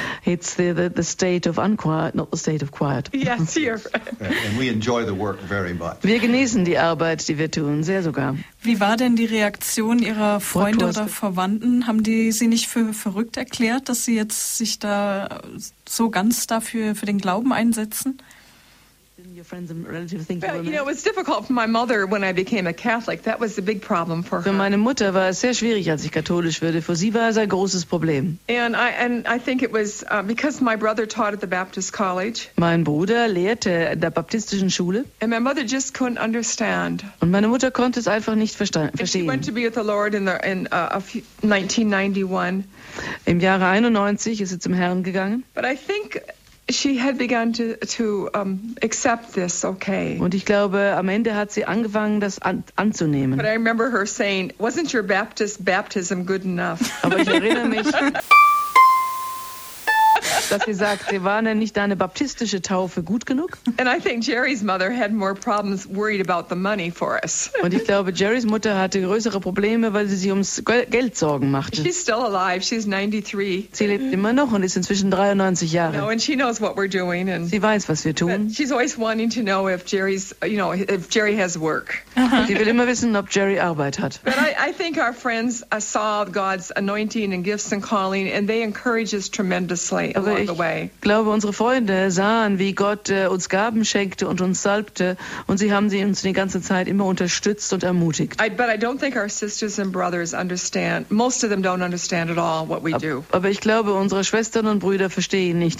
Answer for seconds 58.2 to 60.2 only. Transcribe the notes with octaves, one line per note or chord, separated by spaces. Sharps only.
D6
C6
A5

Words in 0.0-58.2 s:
It's the, the, the state of unquiet, not the state of quiet. Yes, you're And we enjoy the work very much. Wir genießen die Arbeit, die wir tun, sehr sogar. Wie war denn die Reaktion Ihrer Freunde oder Verwandten? Haben die Sie nicht für verrückt erklärt, dass Sie jetzt sich da so ganz dafür für den Glauben einsetzen? Für meine Mutter war es sehr schwierig, als ich katholisch wurde. Für sie war es ein großes Problem. And I and I think it was uh, because my brother taught at the Baptist College, Mein Bruder lehrte in der baptistischen Schule and my mother just couldn't understand. und meine Mutter konnte es einfach nicht And she went to verstehen. be with the Lord in the in uh, a few, 1991. Im Jahre 91 ist sie zum Herrn gegangen But I think she had begun to to um, accept this. Okay. und ich glaube, am Ende hat sie angefangen, das an anzunehmen. But I remember her saying, "Wasn't your Baptist baptism good enough?" Aber ich erinnere mich,